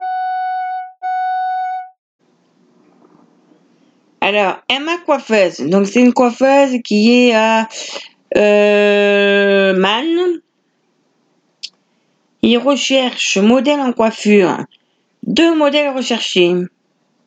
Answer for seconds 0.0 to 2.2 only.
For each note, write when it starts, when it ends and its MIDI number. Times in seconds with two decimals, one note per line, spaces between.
0.01 0.86 78
1.03 1.84 78